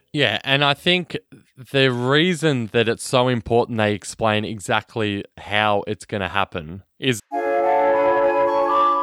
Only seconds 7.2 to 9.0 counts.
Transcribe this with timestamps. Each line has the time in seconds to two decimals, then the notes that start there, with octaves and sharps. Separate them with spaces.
7.31 D4 F4 A4 C#5 F5 G#5
7.61 F#5 A5
7.92 G#5 B5
8.22 G#5 B5
8.45 A5 C#6
8.62 C#6
8.68 B5 D6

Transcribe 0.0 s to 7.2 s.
Yeah, and I think the reason that it's so important they explain exactly how it's going to happen is